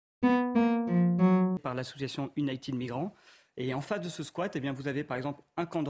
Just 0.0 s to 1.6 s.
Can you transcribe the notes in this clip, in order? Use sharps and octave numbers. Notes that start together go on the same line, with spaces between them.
B3
A#3
F3
F#3